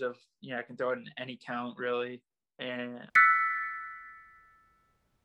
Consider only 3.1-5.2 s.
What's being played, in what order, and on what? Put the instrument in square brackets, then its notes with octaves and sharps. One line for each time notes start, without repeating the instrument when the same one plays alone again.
[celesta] E6 F#6 A6 B6 C#7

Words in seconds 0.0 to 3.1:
of you know I can throw it in any count really, and